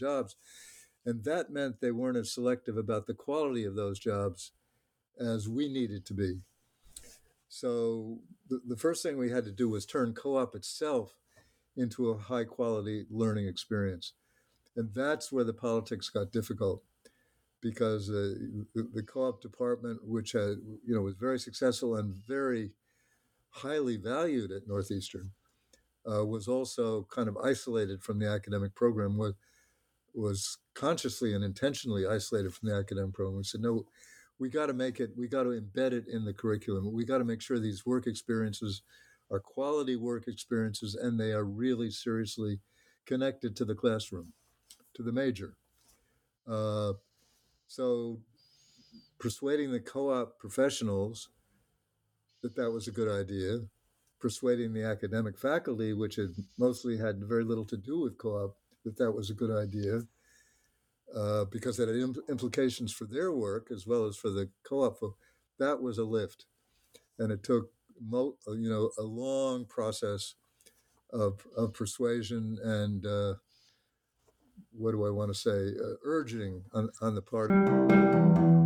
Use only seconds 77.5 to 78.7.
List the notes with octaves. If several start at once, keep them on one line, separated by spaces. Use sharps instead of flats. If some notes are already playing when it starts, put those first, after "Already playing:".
Already playing: G3
C2
G3
E2
E2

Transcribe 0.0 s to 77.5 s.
jobs? And that meant they weren't as selective about the quality of those jobs as we needed to be. So the, the first thing we had to do was turn co-op itself into a high quality learning experience. And that's where the politics got difficult because uh, the, the co-op department, which had, you know, was very successful and very highly valued at Northeastern, uh, was also kind of isolated from the academic program. Was was consciously and intentionally isolated from the academic program. We said, no, we got to make it. We got to embed it in the curriculum. We got to make sure these work experiences are quality work experiences and they are really seriously connected to the classroom, to the major. Uh, so persuading the co-op professionals that that was a good idea, persuading the academic faculty, which had mostly had very little to do with co-op, that that was a good idea, uh, because it had im- implications for their work as well as for the co-op. That was a lift, and it took mo- you know a long process of of persuasion and. Uh, what do I want to say? Uh, urging on, on the part